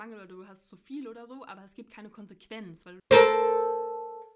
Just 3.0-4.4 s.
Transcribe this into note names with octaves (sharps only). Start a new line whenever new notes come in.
A4 A#4 C5